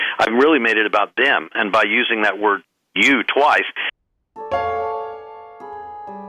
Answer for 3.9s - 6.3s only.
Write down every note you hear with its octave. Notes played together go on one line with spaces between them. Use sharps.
A4 C#5 D5
B4 C#5 F5 G#5 A5
G#4 B5
G3